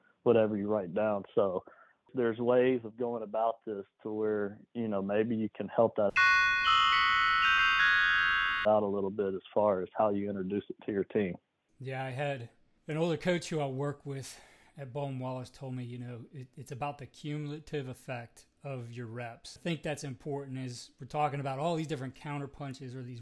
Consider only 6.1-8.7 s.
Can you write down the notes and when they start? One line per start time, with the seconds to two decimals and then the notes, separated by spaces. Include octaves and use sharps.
6.16 C#6 F#6 A#6 C7 D#7 E7
6.64 D#6 E6 F#7 G7
6.92 B6 C#7
7.42 G6 D#7 F7
7.58 E6 G6 C7 F7
7.79 F6 F#6 G#6 A#6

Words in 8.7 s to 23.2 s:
out a little bit as far as how you introduce it to your team. Yeah, I had an older coach who I work with at Baldwin Wallace told me, you know, it, it's about the cumulative effect of your reps. I think that's important as we're talking about all these different counter punches or these